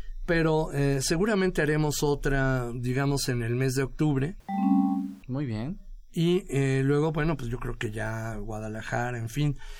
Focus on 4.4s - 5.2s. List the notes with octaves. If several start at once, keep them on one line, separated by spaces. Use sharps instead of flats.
G3 A3 C4 C#4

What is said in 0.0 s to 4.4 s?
pero eh, seguramente haremos otra, digamos, en el mes de octubre.